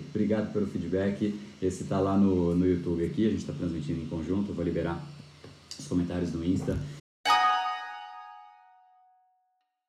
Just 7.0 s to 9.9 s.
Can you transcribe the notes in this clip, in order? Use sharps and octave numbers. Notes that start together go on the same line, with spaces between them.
F#5 G#5 A#5 D#6